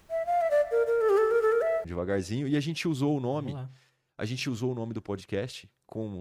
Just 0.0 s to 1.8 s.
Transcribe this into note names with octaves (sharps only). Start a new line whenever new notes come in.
E5
F5
E5
D5
A#4
A#4
A4
G4
A4
A#4
A4
A#4
E5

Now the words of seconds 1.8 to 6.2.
devagarzinho. E a gente usou o nome. A gente usou o nome do podcast com